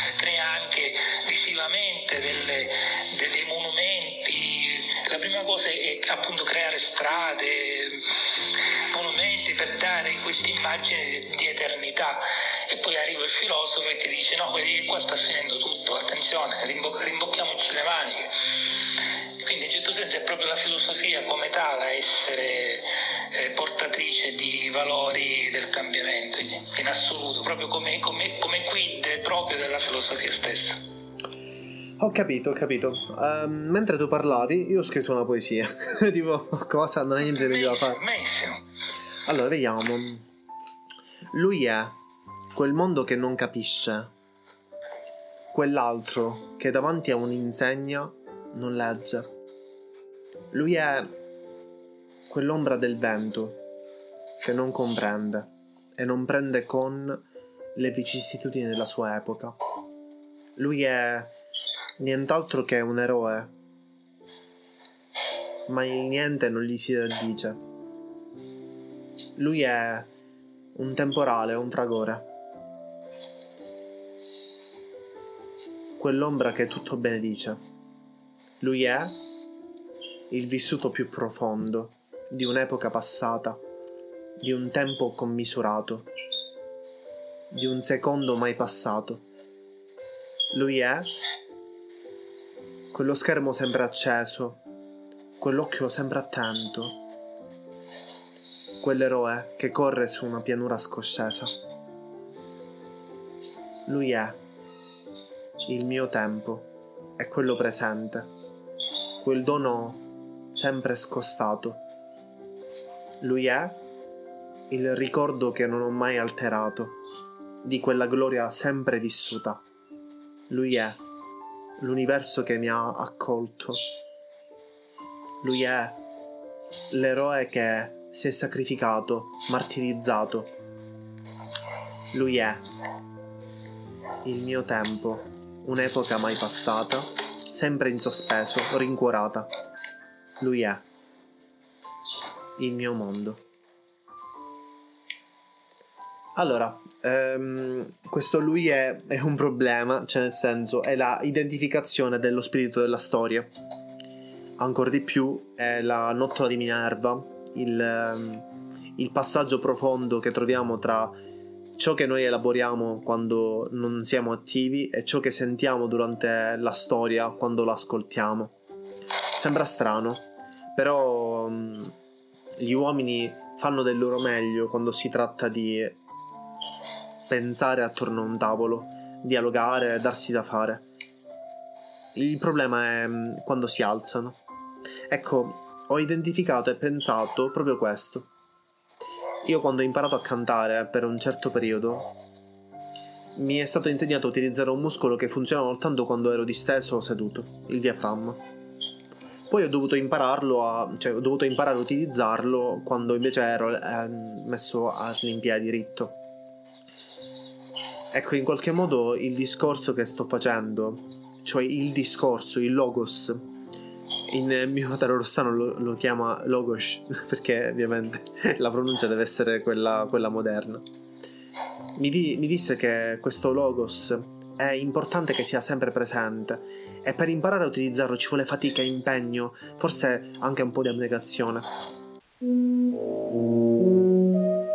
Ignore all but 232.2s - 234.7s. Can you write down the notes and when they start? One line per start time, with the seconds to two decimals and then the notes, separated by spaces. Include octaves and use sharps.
232.42 B3
232.92 A1
233.31 A#2
233.79 F#3
234.35 D#5